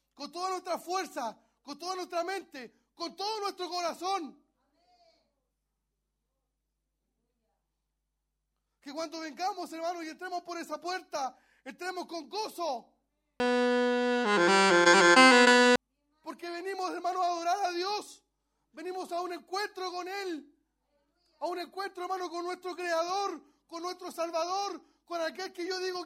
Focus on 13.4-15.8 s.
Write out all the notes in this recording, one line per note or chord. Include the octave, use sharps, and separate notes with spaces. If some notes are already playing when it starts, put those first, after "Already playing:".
Already playing: B3
G#3
F3
G3
F3
F3
G3
F3
C4
B3
B3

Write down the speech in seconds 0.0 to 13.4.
con toda nuestra fuerza, con toda nuestra mente, con todo nuestro corazón. Que cuando vengamos, hermano, y entremos por esa puerta, entremos con gozo.